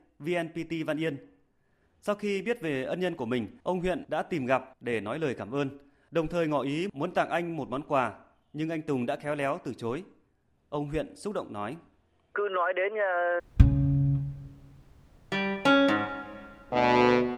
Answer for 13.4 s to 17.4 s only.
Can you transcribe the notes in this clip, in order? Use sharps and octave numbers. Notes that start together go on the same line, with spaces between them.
C#3
G3
C#4
G#2
D2 B2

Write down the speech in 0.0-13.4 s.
VNPT Văn Yên. Sau khi biết về ân nhân của mình, ông Huyện đã tìm gặp để nói lời cảm ơn, đồng thời ngỏ ý muốn tặng anh một món quà, nhưng anh Tùng đã khéo léo từ chối. Ông Huyện xúc động nói cứ nói đến ờ,